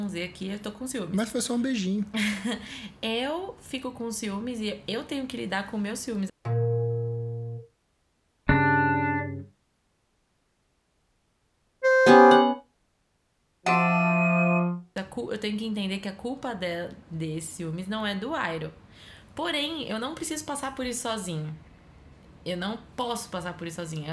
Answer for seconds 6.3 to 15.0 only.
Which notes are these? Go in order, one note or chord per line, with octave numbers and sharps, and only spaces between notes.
A#2
G2 C#3 G3 D4
C5
B3 C#4 G4
F#5
F3 D4 F#4 E5 F#5 D#7